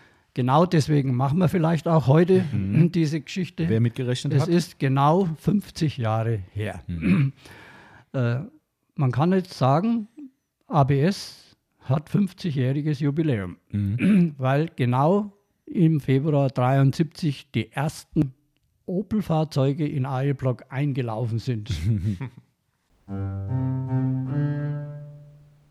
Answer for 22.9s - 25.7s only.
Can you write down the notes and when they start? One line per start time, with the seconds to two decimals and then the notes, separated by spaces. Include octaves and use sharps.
23.09 G2
23.48 C3
23.87 C3
24.27 D3